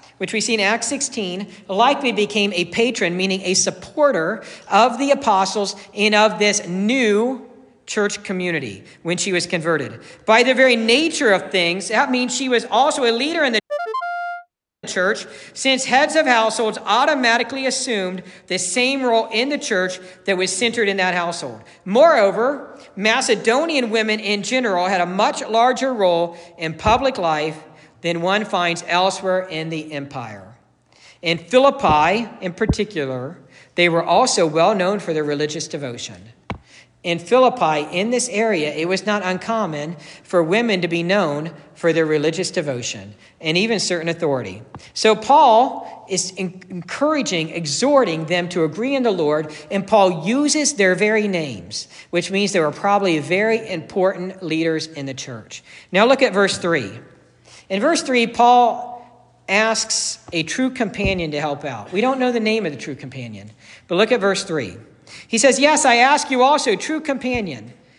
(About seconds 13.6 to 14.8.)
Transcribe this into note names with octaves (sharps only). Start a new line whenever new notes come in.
D5
F5
A4
C6
F5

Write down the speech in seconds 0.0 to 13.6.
which we see in Acts 16, likely became a patron, meaning a supporter of the apostles and of this new church community when she was converted. By the very nature of things, that means she was also a leader in the